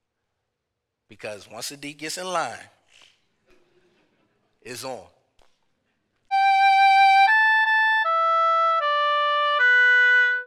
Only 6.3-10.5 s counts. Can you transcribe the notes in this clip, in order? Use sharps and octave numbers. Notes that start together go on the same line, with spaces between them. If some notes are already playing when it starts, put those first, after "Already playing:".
Already playing: G5
A5
A5
E5
D5
B4